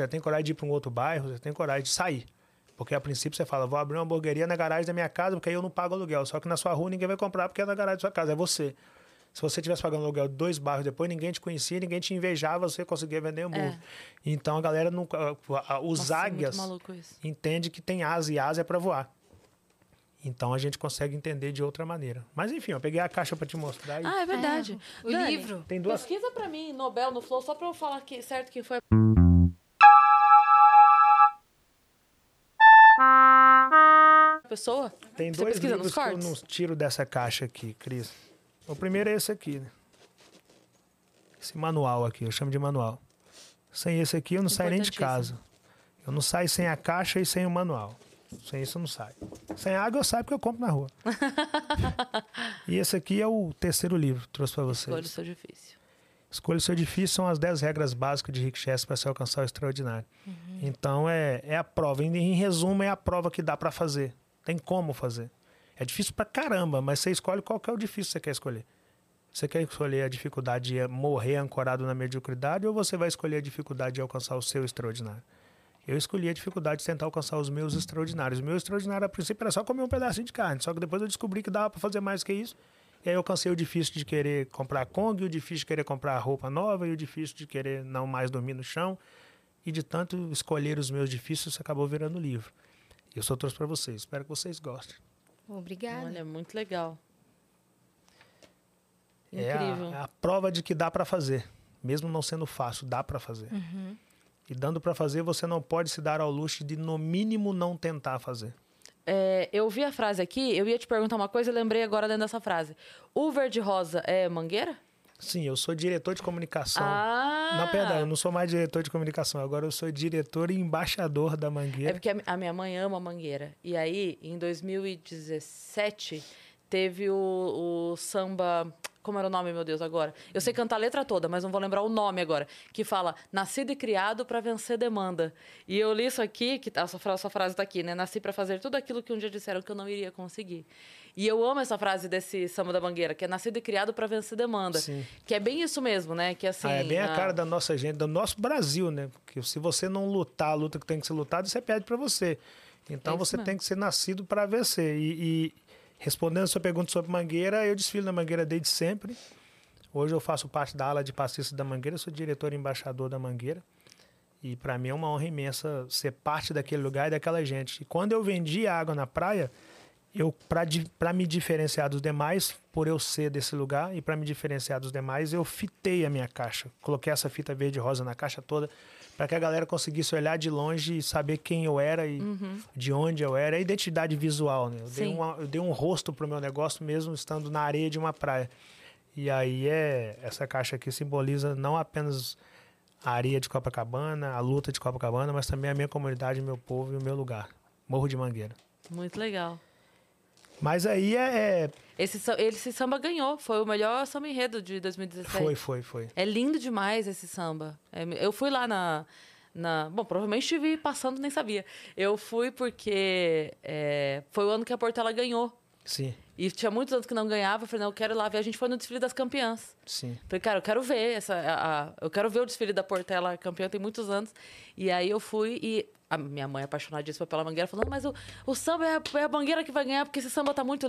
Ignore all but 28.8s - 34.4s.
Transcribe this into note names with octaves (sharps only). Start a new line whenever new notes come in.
A2
F2
G#5 D6 E6
A5
C4
D#4